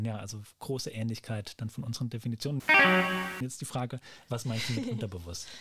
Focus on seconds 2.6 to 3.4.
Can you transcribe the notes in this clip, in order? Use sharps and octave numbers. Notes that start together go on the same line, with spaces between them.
D#4
G4
C#4
F#3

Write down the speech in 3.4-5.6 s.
Jetzt die Frage, was meinst du mit unterbewusst?